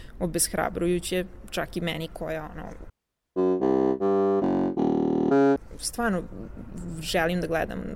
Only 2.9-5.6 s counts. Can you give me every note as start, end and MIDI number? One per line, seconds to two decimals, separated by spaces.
3.36 3.55 42
3.61 3.92 36
4.01 4.38 43
4.42 4.68 30
4.76 5.29 27
5.31 5.54 49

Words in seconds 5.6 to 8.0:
stvarno želim da gledam